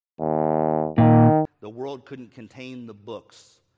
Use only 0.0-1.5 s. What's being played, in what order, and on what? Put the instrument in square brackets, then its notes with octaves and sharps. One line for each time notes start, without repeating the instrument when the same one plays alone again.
[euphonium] D#2
[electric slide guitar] A#2 [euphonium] D#3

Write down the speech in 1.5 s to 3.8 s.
the world couldn't contain the books